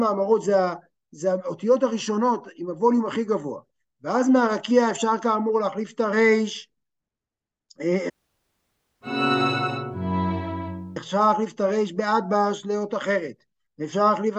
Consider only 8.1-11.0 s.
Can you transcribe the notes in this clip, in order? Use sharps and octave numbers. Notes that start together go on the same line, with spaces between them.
A#2 C#3 B3 F#4 F#5 E6
F#2 E4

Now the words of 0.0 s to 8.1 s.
מאמרות זה, זה האותיות הראשונות עם הווליום הכי גבוה. ואז מהרקיע אפשר כאמור להחליף את הרייש, אה,